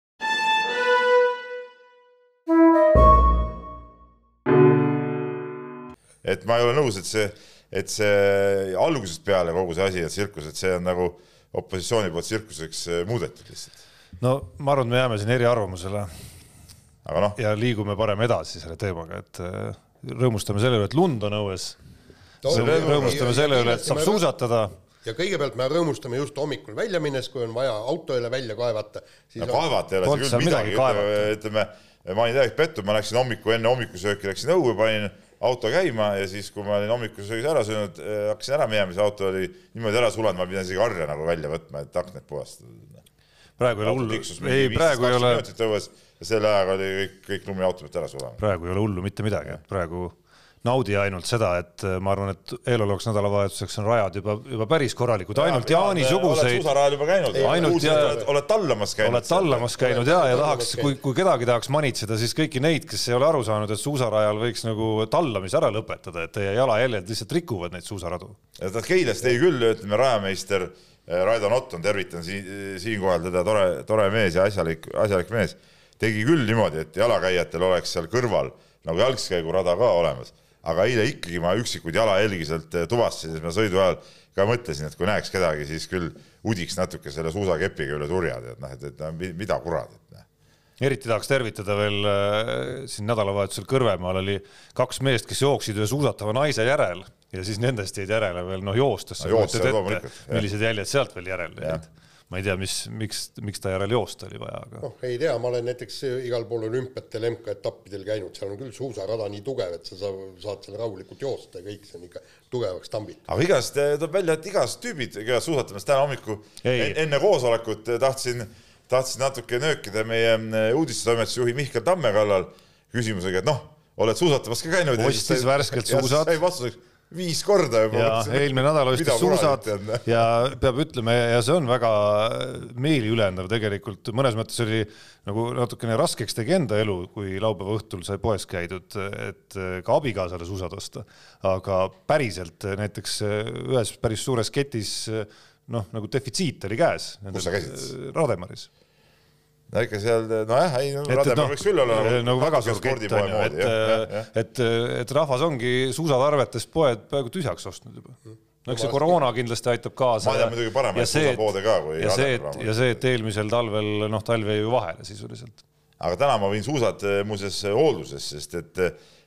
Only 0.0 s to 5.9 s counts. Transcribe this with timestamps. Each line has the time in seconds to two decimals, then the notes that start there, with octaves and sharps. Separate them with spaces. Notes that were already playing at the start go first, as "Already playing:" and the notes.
0.23 A5
0.71 B4
2.47 E4
2.73 D#5
2.95 A#1 C#6
4.46 B2 D3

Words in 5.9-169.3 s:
et ma ei ole nõus, et see, et see algusest peale kogu see asi, et tsirkus, et see on nagu opositsiooni poolt tsirkuseks eh, muudetud lihtsalt. no ma arvan, et me jääme siin eriarvamusele. No. ja liigume parem edasi selle teemaga, et eh, rõõmustame selle üle, et lund on õues rõõmustame selle üle, et saab suusatada ja kõigepealt me rõõmustame just hommikul välja minnes, kui on vaja auto jälle välja kaevata. no kaevata ei ole see küll midagi, ütleme, ma ei tea, pettu, ma läksin hommiku, enne hommikusööki läksin õue, panin auto käima ja siis, kui ma olin hommikusöögis ära söönud, eh, hakkasin ära minema, siis auto oli niimoodi ära sulanud, ma pidin isegi harja nagu välja võtma, et aknad puhastada. praegu ei ole hullu, ei praegu ei ole. selle ajaga oli kõik, kõik lumi auto pealt ära sulanud. praegu ei ole hullu mitte midagi, praegu naudi ainult seda, et äh, ma arvan, et eelolevaks nädalavahetuseks on rajad juba, juba päris korralikud, ainult Jaani-suguseid. oled suusarajal juba käinud? ainult ja oled, oled tallamas käinud? oled tallamas käinud ja, ja tahaks, kui, kui kedagi tahaks manitseda, siis kõiki neid, kes ei ole aru saanud, et suusarajal võiks nagu tallamise ära lõpetada, et teie jalajäljed lihtsalt rikuvad neid suusaradu. ja ta Keilas tegi küll, ütleme, rajameister äh, Raido Notton, tervitan siin, siinkohal teda, tore, tore mees ja asjalik, asjalik mees, tegi küll niimoodi, et jalakäijatel oleks seal kõrval nagu jalgskäigurada ka olemas aga eile ikkagi ma üksikuid jalajälgi sealt eh, tuvastasin, siis ma sõidu ajal ka mõtlesin, et kui näeks kedagi, siis küll udiks natuke selle suusakepiga üle turja, tead noh, et, et no, mida kurat, et noh. Eriti tahaks tervitada veel äh, siin nädalavahetusel Kõrvemaal oli kaks meest, kes jooksid ühe suusatava naise järel ja siis nendest jäid järele veel noh joostes. No,. millised jäljed sealt veel järele jäid ma ei tea, mis, miks, miks ta järel joosta oli vaja, aga. noh, ei tea, ma olen näiteks igal pool olümpiatel, MK-etappidel käinud, seal on küll suusarada nii tugev, et sa saad seal rahulikult joosta ja kõik see on ikka tugevaks tambitud. aga igast eh, tuleb välja, et igast tüübid käivad suusatamas täna hommikul enne koosolekut eh, tahtsin, tahtsin natuke nöökida meie eh, uudistetoimetuse juhi Mihkel Tamme kallal küsimusega, et noh, oled suusatamas ka käinud. ostis värskelt suusad. sai vastuseks viis korda juba. eelmine nädal ostis suusad ja peab ütlema ja see on väga meeliülendav tegelikult, mõnes mõttes oli nagu natukene raskeks tegi enda elu, kui laupäeva õhtul sai poes käidud, et ka abikaasale suusad osta. aga päriselt näiteks ühes päris suures ketis noh, nagu defitsiit oli käes. kus sa käisid? Rademaris no ikka seal, nojah, ei no Rademäe no, võiks küll olla nagu, nagu väga suur on ju, et, et, et rahvas ongi suusatarvetest poed peaaegu tühjaks ostnud juba. no eks see koroona kindlasti aitab kaasa. ma tean muidugi paremaid suusapoode ka kui ja see, et, ja see, et eelmisel talvel noh, talv jäi ju vahele sisuliselt. aga täna ma viin suusad eh, muuseas hoolduses, sest et eh,